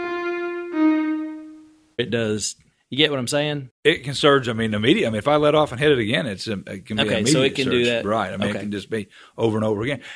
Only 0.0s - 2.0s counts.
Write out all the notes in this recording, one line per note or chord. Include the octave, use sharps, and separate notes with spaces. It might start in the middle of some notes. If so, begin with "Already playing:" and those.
Already playing: F4
D#4